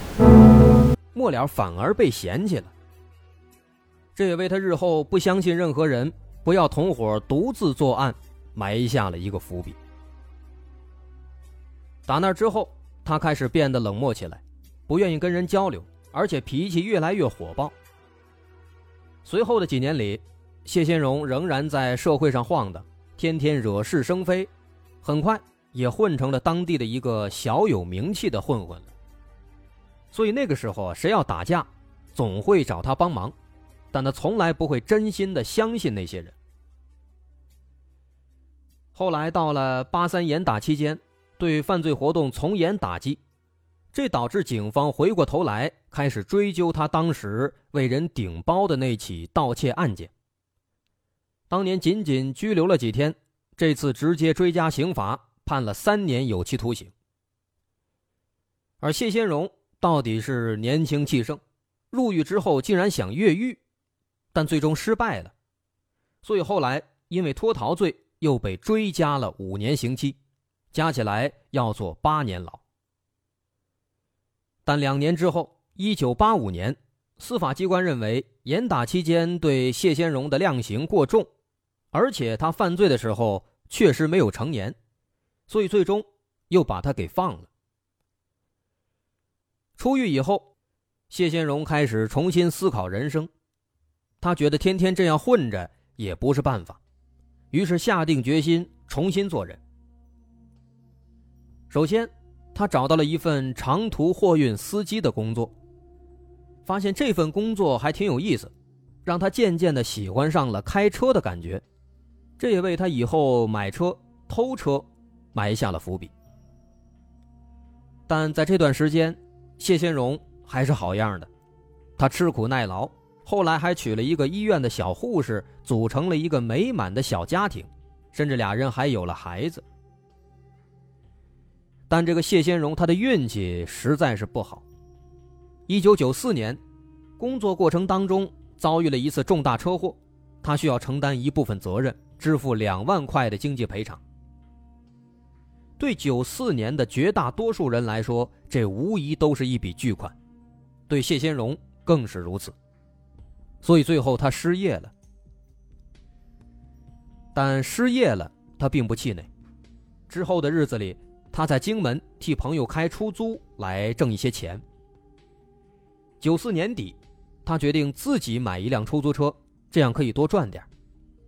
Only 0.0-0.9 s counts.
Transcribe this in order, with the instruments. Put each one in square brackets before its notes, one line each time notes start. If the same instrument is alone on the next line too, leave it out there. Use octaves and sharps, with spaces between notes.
[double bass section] D2 C3 A3 B3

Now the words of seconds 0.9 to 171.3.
末了反而被嫌弃了。这也为他日后不相信任何人，不要同伙独自作案。埋下了一个伏笔。打那之后，他开始变得冷漠起来，不愿意跟人交流，而且脾气越来越火爆。随后的几年里，谢先荣仍然在社会上晃荡，天天惹是生非，很快也混成了当地的一个小有名气的混混了。所以那个时候，谁要打架，总会找他帮忙，但他从来不会真心的相信那些人。后来到了八三严打期间，对犯罪活动从严打击，这导致警方回过头来开始追究他当时为人顶包的那起盗窃案件。当年仅仅拘留了几天，这次直接追加刑罚，判了三年有期徒刑。而谢先荣到底是年轻气盛，入狱之后竟然想越狱，但最终失败了，所以后来因为脱逃罪。又被追加了五年刑期，加起来要做八年牢。但两年之后，一九八五年，司法机关认为严打期间对谢先荣的量刑过重，而且他犯罪的时候确实没有成年，所以最终又把他给放了。出狱以后，谢先荣开始重新思考人生，他觉得天天这样混着也不是办法。于是下定决心重新做人。首先，他找到了一份长途货运司机的工作，发现这份工作还挺有意思，让他渐渐的喜欢上了开车的感觉，这也为他以后买车、偷车埋下了伏笔。但在这段时间，谢先荣还是好样的，他吃苦耐劳。后来还娶了一个医院的小护士，组成了一个美满的小家庭，甚至俩人还有了孩子。但这个谢先荣他的运气实在是不好。一九九四年，工作过程当中遭遇了一次重大车祸，他需要承担一部分责任，支付两万块的经济赔偿。对九四年的绝大多数人来说，这无疑都是一笔巨款，对谢先荣更是如此。所以最后他失业了，但失业了他并不气馁。之后的日子里，他在荆门替朋友开出租来挣一些钱。九四年底，他决定自己买一辆出租车，这样可以多赚点。